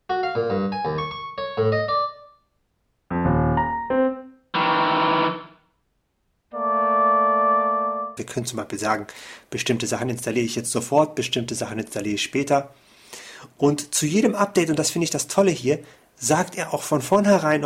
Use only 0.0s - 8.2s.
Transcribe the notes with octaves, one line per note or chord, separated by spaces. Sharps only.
F#4
F5
A#2
G2
G#5
D#2
C#6
C#6
C#5
A2
D#5
D5
F2
D#1
A#5
C4
D#3 E3
A3 A#3 D5